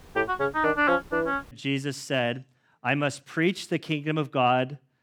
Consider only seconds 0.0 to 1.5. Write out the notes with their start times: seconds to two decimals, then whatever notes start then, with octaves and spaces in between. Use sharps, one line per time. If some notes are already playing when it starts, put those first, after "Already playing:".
0.15 A2 G4
0.28 F#4
0.40 C#3 C#4
0.55 D#4
0.64 D#3 D4
0.77 D4
0.88 F3 C#4
1.12 E3 D4
1.26 C#4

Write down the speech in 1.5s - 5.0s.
Jesus said, I must preach the kingdom of God